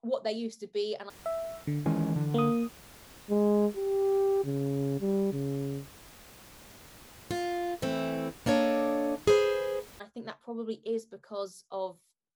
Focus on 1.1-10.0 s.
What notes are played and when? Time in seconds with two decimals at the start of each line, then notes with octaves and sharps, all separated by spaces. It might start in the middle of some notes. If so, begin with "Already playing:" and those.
1.26 E5
1.67 D3
1.86 D#3 E3 G#3 C#4
2.16 D3
2.34 A#3 D#6
3.30 G#3
3.77 G4
4.44 C#3
5.00 G3
5.33 C#3
7.31 F4
7.82 E3 A3 C4
8.46 A#3 D4 A4 C#5 D#5
9.27 G#4 B4 C5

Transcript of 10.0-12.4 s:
i think that probably is because of